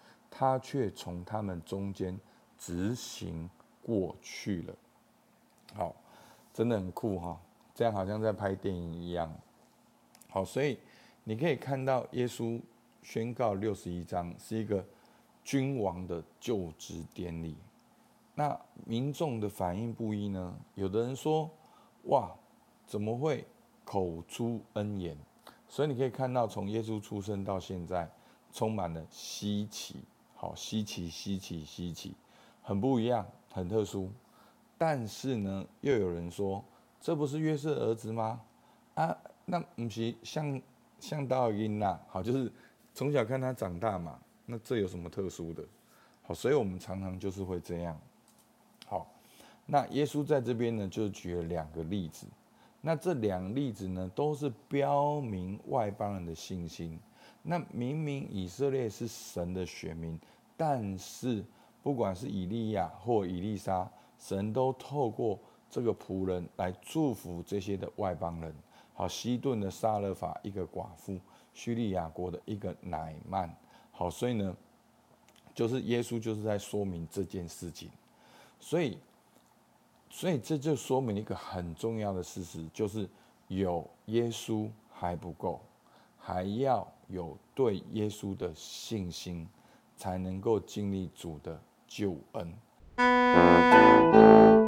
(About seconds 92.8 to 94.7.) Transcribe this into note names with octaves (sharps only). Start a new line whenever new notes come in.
B3
F2
A1 E3 B4 A5 B5
A1 A3 G4